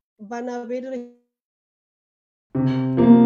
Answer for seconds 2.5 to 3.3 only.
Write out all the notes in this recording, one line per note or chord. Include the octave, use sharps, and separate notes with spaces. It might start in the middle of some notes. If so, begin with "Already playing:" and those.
C3
F3 A#3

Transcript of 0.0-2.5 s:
van a haber